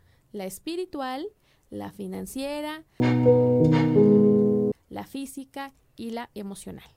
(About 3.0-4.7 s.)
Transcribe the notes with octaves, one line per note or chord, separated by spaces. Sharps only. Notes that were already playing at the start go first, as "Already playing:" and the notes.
Already playing: B2 D#4
B3
D#3
G#3